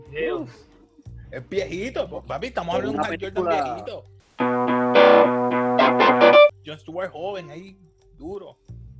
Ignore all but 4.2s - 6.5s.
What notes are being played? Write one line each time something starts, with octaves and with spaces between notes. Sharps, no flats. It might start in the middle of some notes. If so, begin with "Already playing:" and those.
B2
B2
B2 B4 D5
B2
B2
B2 C5 E5
A4 C5
B2
B4 D5
D5